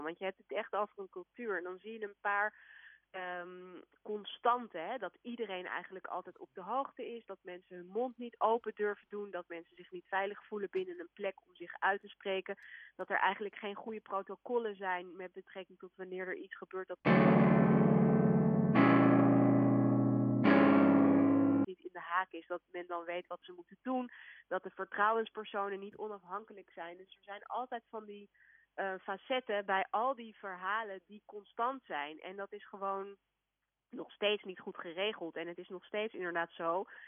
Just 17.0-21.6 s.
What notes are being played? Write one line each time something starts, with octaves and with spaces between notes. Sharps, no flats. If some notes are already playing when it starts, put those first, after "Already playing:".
E2 D3 F#3 A3
B2 G#3 C#4 E4
G#2 G#3 C#4 E4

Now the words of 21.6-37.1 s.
niet in de haak is. Dat men dan weet wat ze moeten doen. Dat de vertrouwenspersonen niet onafhankelijk zijn. Dus er zijn altijd van die uh, facetten bij al die verhalen die constant zijn. En dat is gewoon nog steeds niet goed geregeld. En het is nog steeds inderdaad zo